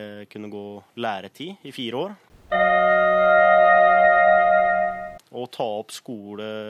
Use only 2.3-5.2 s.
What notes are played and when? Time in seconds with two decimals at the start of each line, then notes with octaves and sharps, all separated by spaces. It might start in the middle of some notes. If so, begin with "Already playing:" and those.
2.52 F#3 D#5 F5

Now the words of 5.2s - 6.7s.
og ta opp skole,